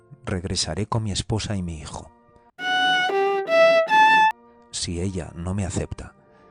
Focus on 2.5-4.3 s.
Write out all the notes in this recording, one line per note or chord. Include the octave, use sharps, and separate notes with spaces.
F#5
G4
E5
A5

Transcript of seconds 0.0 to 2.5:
Regresaré con mi esposa y mi hijo.